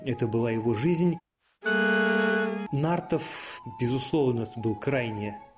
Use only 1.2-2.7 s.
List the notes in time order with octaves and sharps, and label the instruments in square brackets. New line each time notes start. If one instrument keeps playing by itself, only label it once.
[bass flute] G3 [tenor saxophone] A3 [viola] A#3 G#4 [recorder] F#6